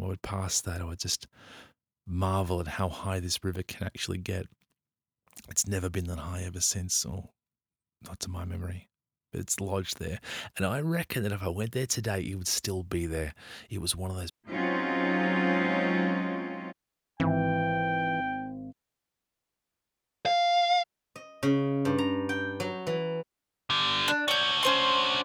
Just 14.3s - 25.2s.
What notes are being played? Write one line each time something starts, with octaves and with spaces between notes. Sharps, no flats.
F#3 G#3 C4 C#4 D#4 F4
G#1 E3 G5
F5
D#5
C#3
G2
A#5
G5
F#3
E3
D3 G3
D4
D4 F#4 C#5 G6
C#4 C5 C6